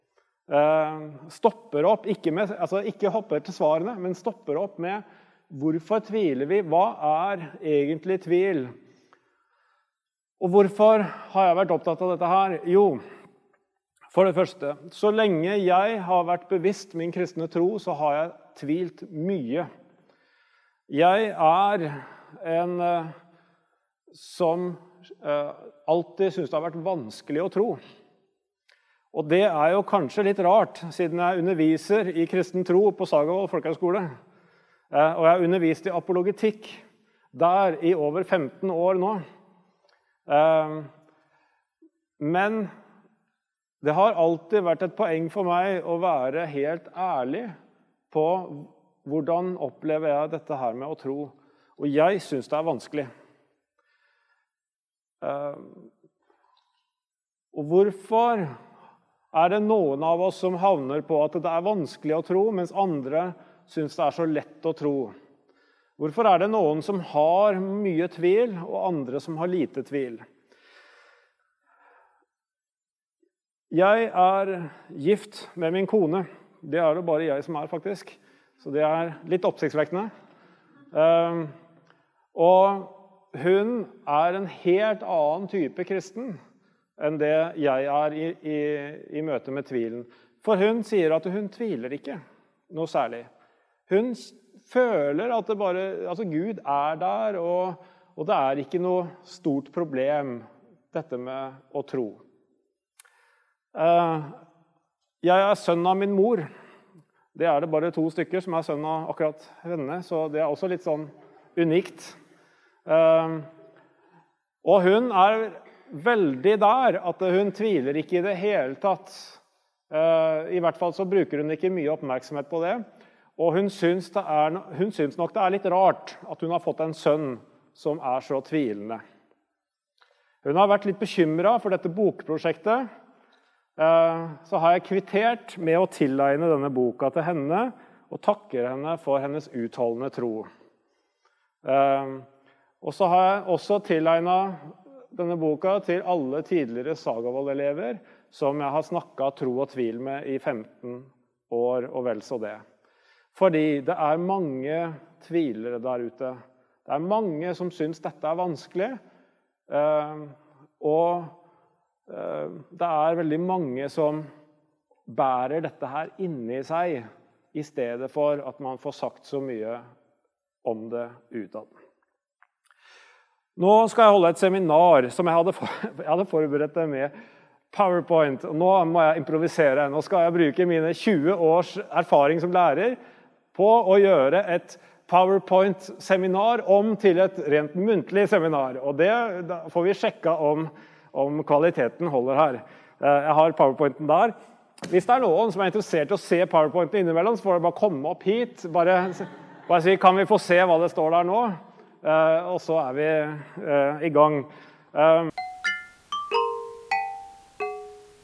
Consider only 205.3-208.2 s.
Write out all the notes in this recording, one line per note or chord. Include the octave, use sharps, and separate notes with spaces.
F#5
F6 A6 C7 F#7
D6
G#4 A#4 A#5 C6
G5 A5 B6 D#7
G#4 F#5